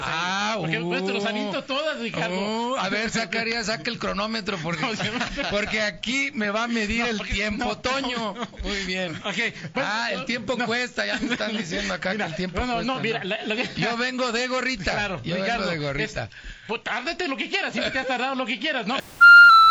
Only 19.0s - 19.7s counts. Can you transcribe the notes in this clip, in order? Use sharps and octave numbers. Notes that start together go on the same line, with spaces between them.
F6
E6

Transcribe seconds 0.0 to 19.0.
¿eh? Ah, porque uh, pues, te los aviento todas, Ricardo. Uh, a ver, sacaría, saca el cronómetro porque, porque aquí me va a medir el tiempo, Toño. Muy bien. Okay, pues, ah, el tiempo cuesta, ya me están diciendo acá que el tiempo cuesta. No, mira, Yo vengo de gorrita. Claro, yo vengo de gorrita. Pues tárdate lo que quieras, siempre te has tardado lo que quieras, ¿no?